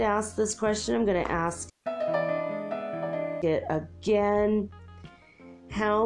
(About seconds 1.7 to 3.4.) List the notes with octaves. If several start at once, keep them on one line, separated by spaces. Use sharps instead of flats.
B3 E5
D#5
E3
D5
D4 D#5
G#3
B3 E5
E3
D5
D4 D#5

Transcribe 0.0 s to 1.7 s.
ask this question. I'm going to ask